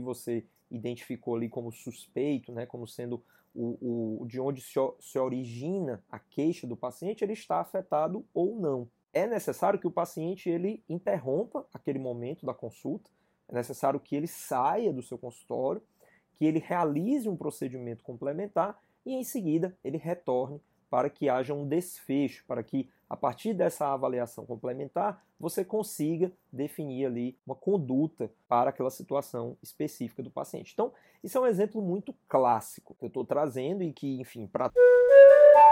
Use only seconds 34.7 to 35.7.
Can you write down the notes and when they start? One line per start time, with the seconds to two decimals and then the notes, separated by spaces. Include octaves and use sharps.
34.76 B4
35.09 C#5
35.29 D5
35.55 A5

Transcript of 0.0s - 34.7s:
você identificou ali como suspeito, né, como sendo o, o, de onde se, se origina a queixa do paciente, ele está afetado ou não. É necessário que o paciente ele interrompa aquele momento da consulta, é necessário que ele saia do seu consultório, que ele realize um procedimento complementar e em seguida ele retorne para que haja um desfecho, para que a partir dessa avaliação complementar você consiga definir ali uma conduta para aquela situação específica do paciente. Então, isso é um exemplo muito clássico que eu estou trazendo e que, enfim, para